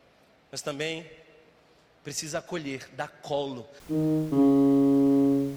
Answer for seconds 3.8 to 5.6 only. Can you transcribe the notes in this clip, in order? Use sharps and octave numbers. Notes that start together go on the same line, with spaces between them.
D#3
C#3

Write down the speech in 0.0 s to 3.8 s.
mas também precisa acolher, dar colo.